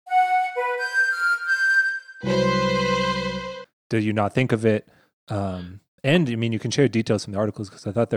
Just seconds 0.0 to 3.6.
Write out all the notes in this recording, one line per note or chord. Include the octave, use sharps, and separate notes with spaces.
F#5
B4
G6
F6
G6
C2 F#3 B4 C5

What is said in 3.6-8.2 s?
Did you not think of it? Um, and I mean, you can share details from the articles because I thought they